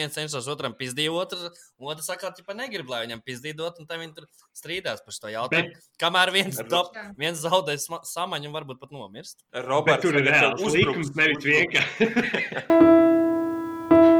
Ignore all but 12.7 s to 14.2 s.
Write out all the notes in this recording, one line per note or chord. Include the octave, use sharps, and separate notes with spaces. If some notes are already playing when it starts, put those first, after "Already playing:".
Already playing: E4
E4
E4